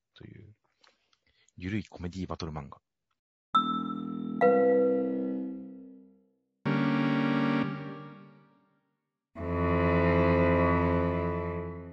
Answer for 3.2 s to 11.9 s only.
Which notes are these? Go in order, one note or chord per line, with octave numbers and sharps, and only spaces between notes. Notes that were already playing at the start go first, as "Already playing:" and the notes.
E1 E6
C2 B4 F5
D3 G3 A#3 C#4
F2 E3